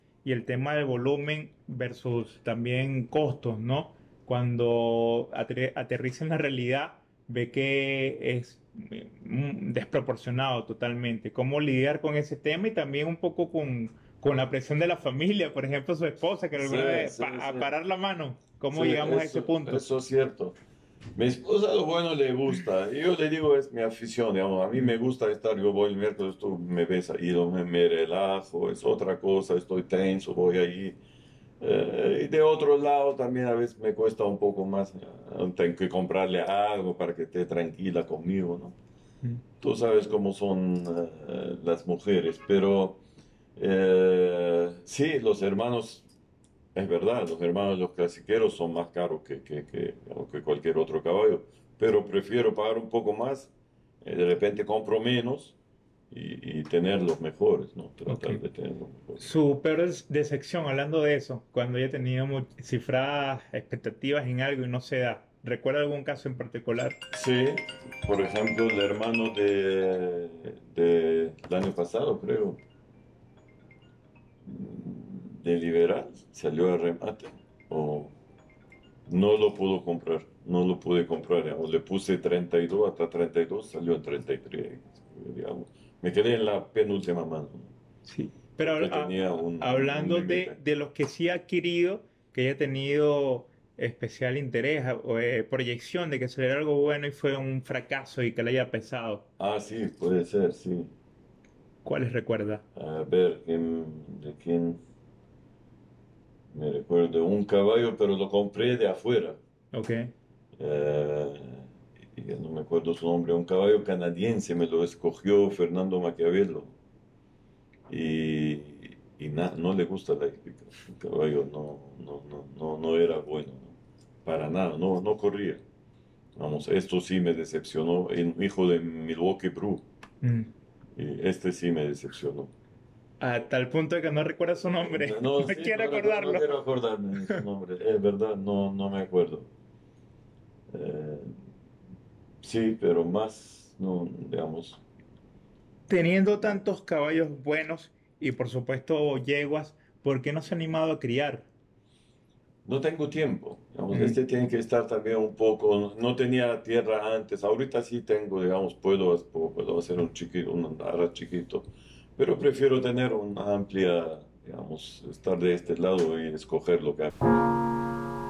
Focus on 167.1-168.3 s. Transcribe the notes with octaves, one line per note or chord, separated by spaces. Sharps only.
C#3 F3 A#3